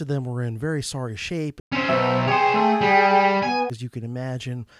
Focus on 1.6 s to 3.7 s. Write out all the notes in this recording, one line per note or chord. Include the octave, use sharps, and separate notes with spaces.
C#4 C5
B2 F#3 C5 E5
G#4 C#5 G5 C6
A3
G3
B3 G#5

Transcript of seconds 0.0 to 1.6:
of them were in very sorry shape,